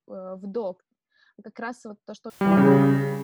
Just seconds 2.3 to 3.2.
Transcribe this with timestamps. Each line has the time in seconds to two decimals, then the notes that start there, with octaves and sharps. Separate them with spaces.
2.41 G3
2.46 E3
2.52 G3
2.57 C#3